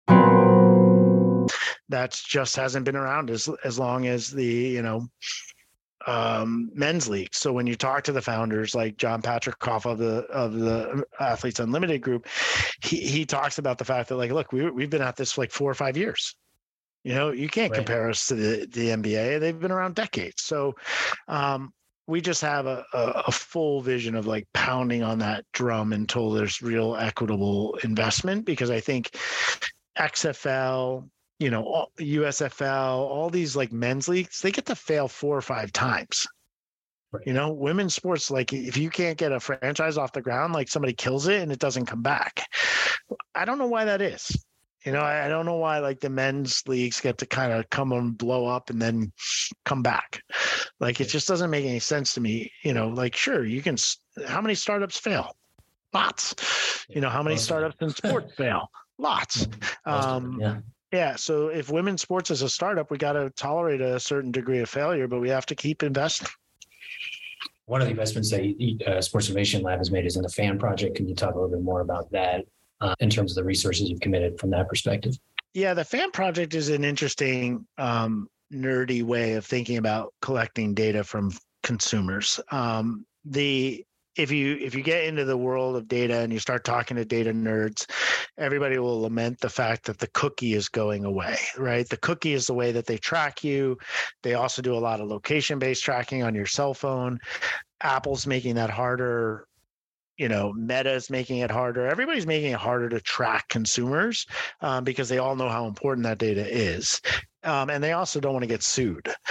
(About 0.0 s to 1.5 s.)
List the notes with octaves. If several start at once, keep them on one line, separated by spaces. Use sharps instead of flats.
A#2 F#3 B3 C4